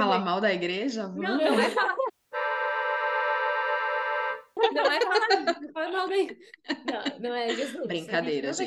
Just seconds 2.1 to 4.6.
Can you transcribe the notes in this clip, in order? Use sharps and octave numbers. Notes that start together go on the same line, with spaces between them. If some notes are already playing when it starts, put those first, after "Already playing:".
A4 B4 C5 D5 A#5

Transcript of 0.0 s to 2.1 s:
Falar mal da igreja? Não, não é falar,